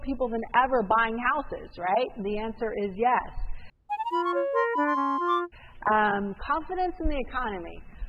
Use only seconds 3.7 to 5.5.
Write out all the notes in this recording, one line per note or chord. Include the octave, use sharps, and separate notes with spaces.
G#5
A5
A#5
F4 B5
C#6
C#5
A#4 C6
D4 B5
C6
C#4
F4
D6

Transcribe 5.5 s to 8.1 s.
Um, confidence in the economy.